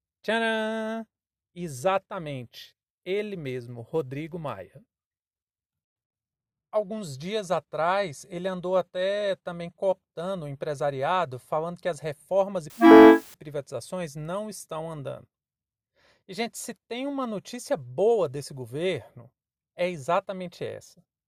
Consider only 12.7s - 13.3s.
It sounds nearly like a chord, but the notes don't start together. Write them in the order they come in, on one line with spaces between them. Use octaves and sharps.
A#3 E4 C#4 A3